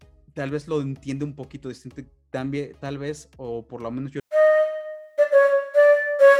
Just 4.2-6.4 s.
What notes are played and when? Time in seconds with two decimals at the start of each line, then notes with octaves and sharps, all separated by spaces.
4.33 D#5
5.18 D5
5.32 C#5
5.75 D5
6.20 C#5